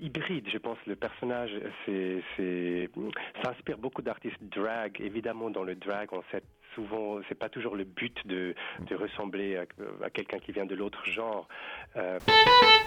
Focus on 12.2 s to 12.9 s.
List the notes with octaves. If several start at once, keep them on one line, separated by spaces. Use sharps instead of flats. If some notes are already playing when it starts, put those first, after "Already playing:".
A4
B4
A4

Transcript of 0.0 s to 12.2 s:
hybride. Je pense le personnage c'est c'est ça inspire beaucoup d'artistes drag. Évidemment dans le drag on sait souvent c'est pas toujours le but de ressembler à, quelqu'un qui vient de l'autre genre. Euh,